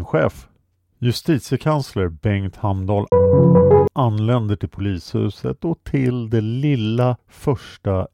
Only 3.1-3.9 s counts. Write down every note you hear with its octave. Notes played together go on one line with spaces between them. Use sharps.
F#2 B4
C#3 F3
F#2 B4
G#4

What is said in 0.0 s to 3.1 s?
chef. Justitiekansler Bengt Hamdahl